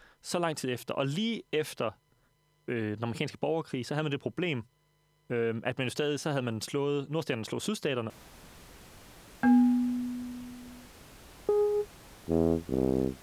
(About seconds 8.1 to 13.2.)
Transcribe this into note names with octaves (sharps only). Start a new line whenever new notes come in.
B3
G#4
E2
C2